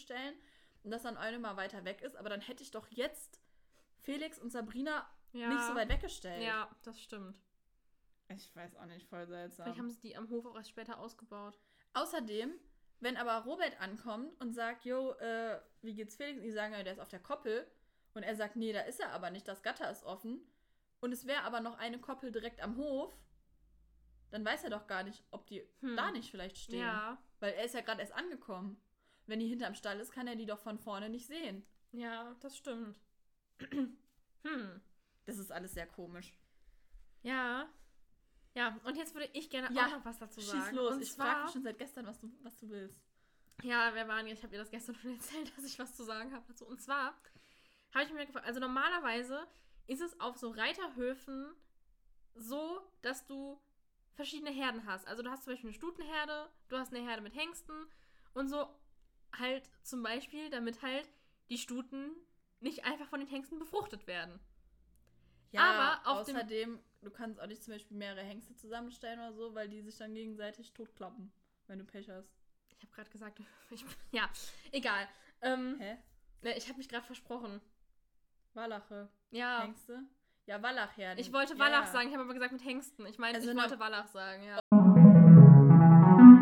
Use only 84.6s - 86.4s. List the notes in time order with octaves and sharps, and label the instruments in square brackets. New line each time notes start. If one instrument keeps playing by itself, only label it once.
[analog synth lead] G#3
F#3
E3
G#3
E3
E3
C#3
E3
E3
E3
F#3
B3